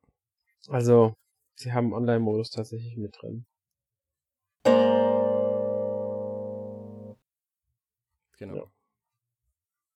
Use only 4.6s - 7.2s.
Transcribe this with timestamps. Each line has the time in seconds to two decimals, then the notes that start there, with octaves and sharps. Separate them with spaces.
4.65 G#2 A#3 C5 D5 A#5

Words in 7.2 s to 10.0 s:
Genau.